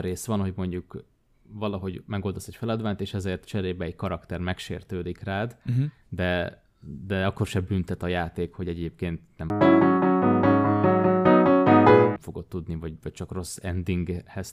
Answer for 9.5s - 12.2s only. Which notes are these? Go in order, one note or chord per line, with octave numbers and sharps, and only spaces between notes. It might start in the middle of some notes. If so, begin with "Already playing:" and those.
Already playing: G#2
F#3 C#4 E4
F#3 C#4
F#3 C#4
G#2 B3
G#2 C#4
G#2
F#3
F#3
F#3 B3 D#4
F#3 C#4
G#2 B3 D#4
A#2 G#4 B4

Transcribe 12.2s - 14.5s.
fogod tudni, vagy, vagy csak rossz endinghez